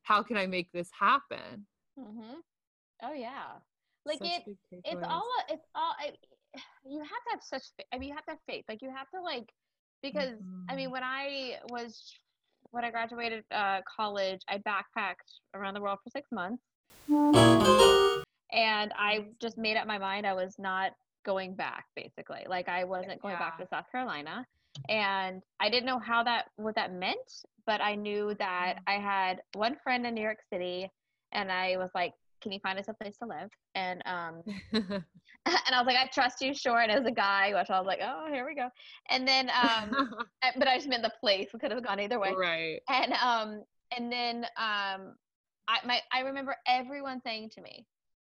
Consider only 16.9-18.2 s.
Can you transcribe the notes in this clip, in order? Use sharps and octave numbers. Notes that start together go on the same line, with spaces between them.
D4
A#2 E4 F#4 G#4
G#3 C5
G4 A#4 D#5 F#5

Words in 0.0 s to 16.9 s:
How can I make this happen? mm-hmm. oh yeah, like Such it. It's all. It's all. I, you have to have such. I mean, you have to have faith. Like you have to like because I mean, Mhm. when I was when I graduated uh, college, I backpacked around the world for six months,